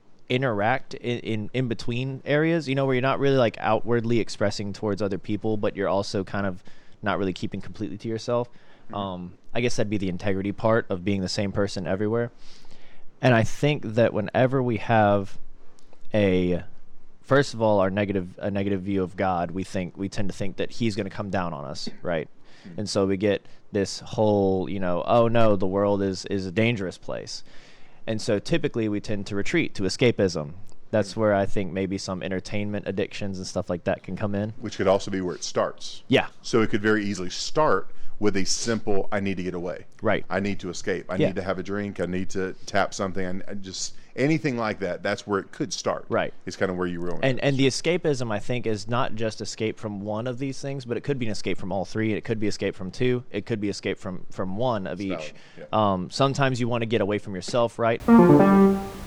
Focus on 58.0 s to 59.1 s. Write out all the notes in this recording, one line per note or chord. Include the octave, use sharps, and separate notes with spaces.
A#3
F3
D3
G3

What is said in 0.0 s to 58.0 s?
interact in, in in between areas. You know, where you're not really like outwardly expressing towards other people, but you're also kind of not really keeping completely to yourself. Um, I guess that'd be the integrity part of being the same person everywhere. And I think that whenever we have a first of all our negative a negative view of God, we think we tend to think that he's going to come down on us, right? Mm-hmm. And so we get this whole, you know, oh no, the world is is a dangerous place. And so typically we tend to retreat to escapism. That's mm-hmm. where I think maybe some entertainment addictions and stuff like that can come in. which could also be where it starts Yeah. so it could very easily start with a simple I need to get away. Right. I need to escape. I Yeah. need to have a drink. I need to tap something. and just anything like that. That's where it could start. Right. It's kind of where you ruin and it. and the escapism I think is not just escape from one of these things, but it could be an escape from all three. It could be escape from two. It could be escape from from one of each. yeah. Um, sometimes you want to get away from yourself, right?